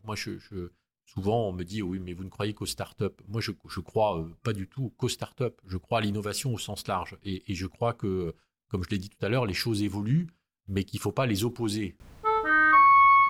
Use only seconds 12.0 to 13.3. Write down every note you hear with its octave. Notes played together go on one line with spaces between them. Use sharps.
A4
D#4
C#6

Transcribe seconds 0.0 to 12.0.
Moi, je, souvent, on me dit oui, mais vous ne croyez qu'aux startups. Moi, je, je crois euh, pas du tout qu'aux startups. Je crois à l'innovation au sens large, et, je crois que, comme je l'ai dit tout à l'heure, les choses évoluent, mais qu'il ne faut pas les opposer.